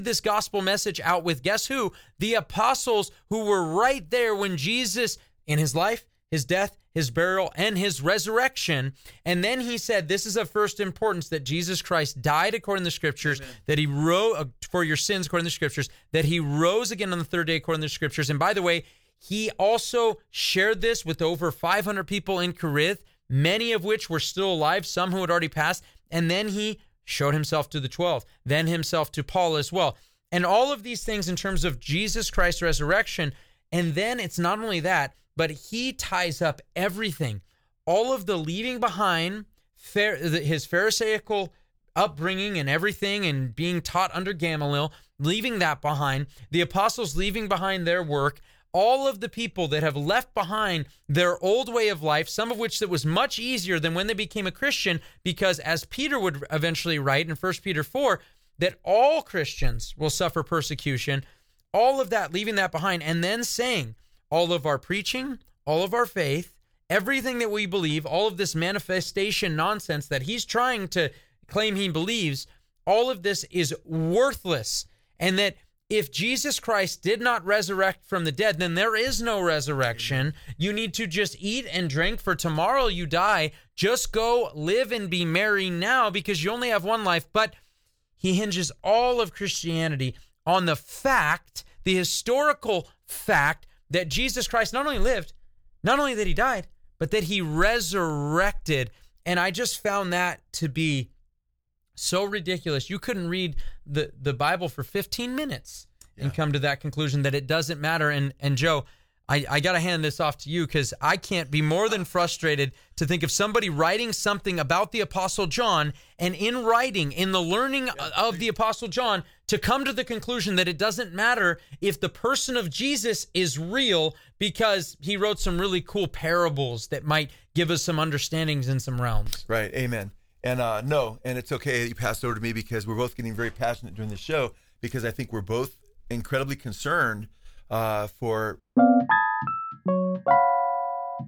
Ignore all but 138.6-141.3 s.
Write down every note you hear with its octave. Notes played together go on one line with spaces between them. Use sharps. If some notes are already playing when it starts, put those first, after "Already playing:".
B3 C4 D5 F5
A5 B5 D#6 G#6 A6
E6
F#3 C#5
C#5 F5 F#5 B5